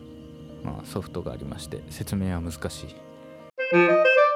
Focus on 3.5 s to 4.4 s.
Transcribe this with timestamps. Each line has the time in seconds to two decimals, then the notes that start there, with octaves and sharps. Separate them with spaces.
3.59 C5
3.73 F3
3.88 D#5
4.05 C5
4.17 D5